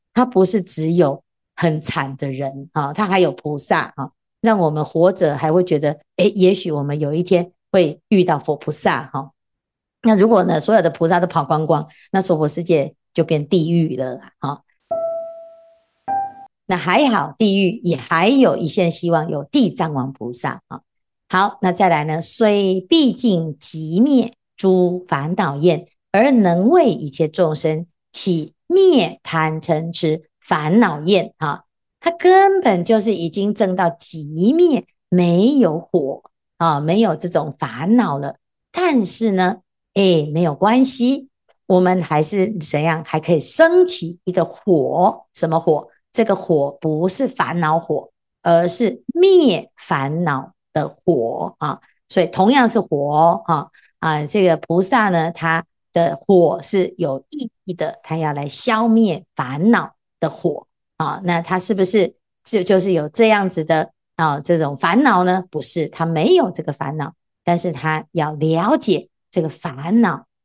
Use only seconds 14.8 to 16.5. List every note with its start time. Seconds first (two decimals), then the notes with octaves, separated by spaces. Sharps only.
14.91 E5
16.08 G5